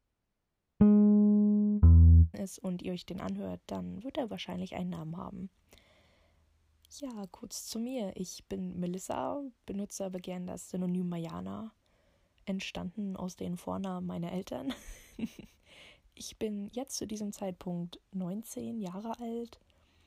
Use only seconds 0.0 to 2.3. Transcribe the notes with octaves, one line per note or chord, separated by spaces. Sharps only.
G#3
E2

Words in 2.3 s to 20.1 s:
ist und ihr euch den anhört, dann wird er wahrscheinlich einen Namen haben. Ja, kurz zu mir. Ich bin Melissa, benutze aber gern das Synonym Mayana, entstanden aus den Vornamen meiner Eltern. ich bin jetzt zu diesem Zeitpunkt 19 Jahre alt.